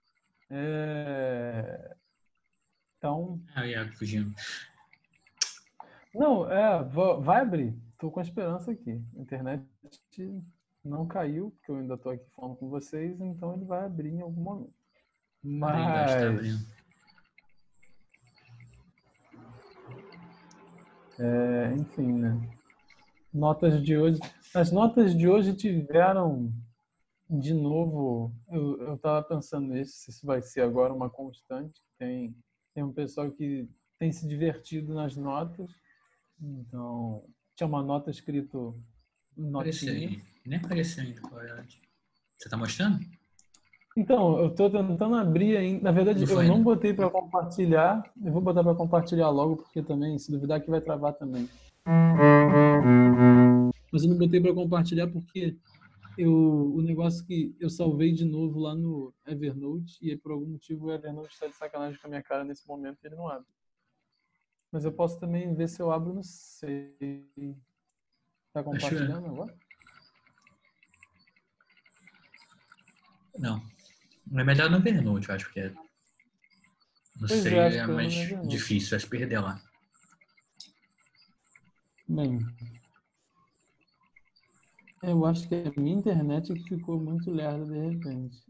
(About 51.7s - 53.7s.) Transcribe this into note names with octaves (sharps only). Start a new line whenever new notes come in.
E3
D3
D3
B2
B2